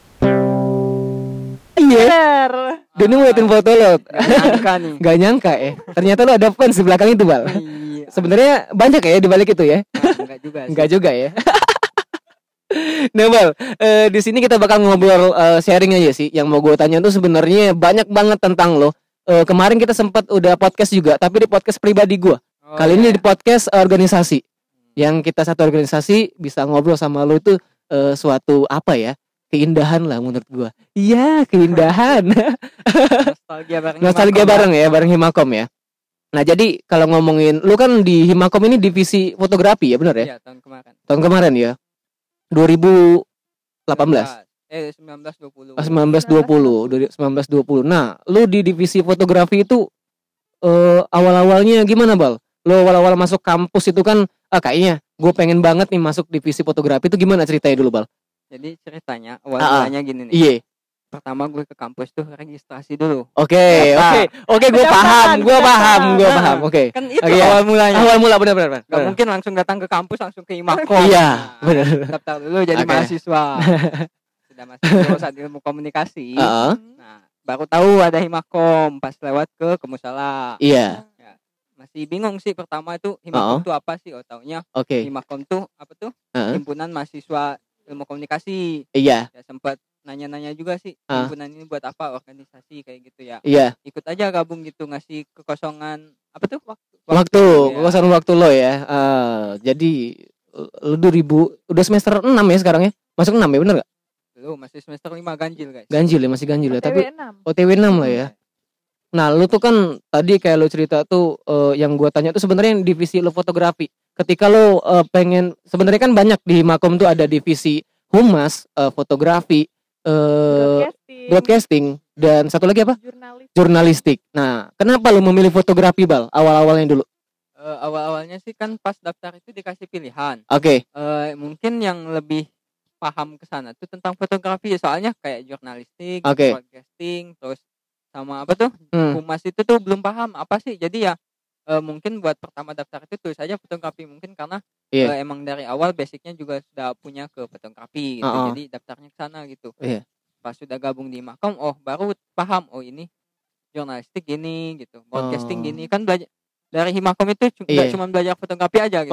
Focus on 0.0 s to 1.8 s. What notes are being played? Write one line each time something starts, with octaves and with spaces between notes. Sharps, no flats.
C3 G3